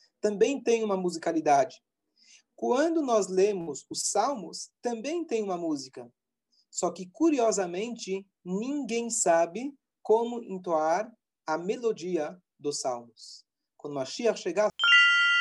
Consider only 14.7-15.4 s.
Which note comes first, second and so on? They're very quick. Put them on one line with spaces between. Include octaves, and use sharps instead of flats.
G7 F6 F7 B6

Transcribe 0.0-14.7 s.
também tem uma musicalidade. Quando nós lemos os salmos, também tem uma música. Só que, curiosamente, ninguém sabe como entoar a melodia dos salmos. Quando Mashiach chegar,